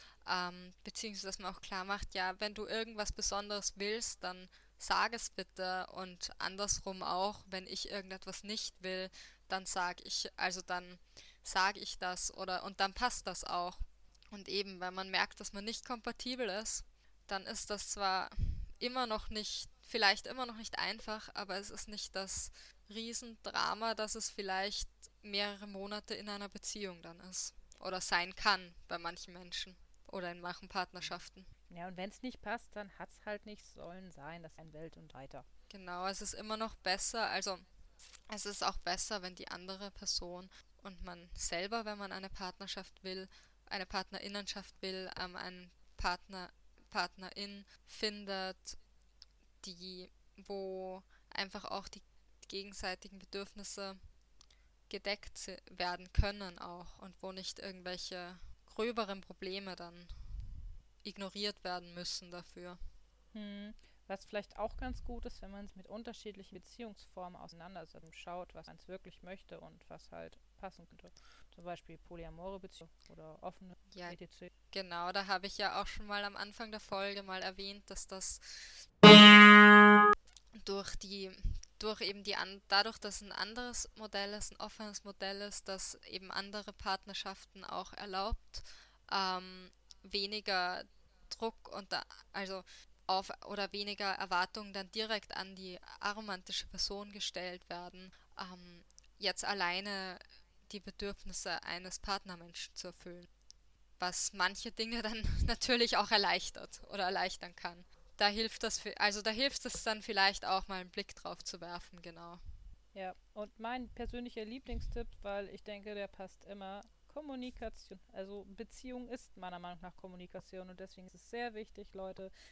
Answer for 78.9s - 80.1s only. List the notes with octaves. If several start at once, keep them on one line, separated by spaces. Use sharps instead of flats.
G#3